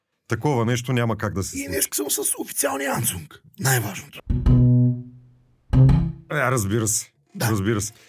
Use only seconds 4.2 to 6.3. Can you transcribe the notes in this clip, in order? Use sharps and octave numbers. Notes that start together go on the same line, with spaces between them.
B2
B2
C3
E3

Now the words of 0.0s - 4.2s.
Такова нещо няма как да се И случи. днес съм с официалния Ансунг. Най-важното.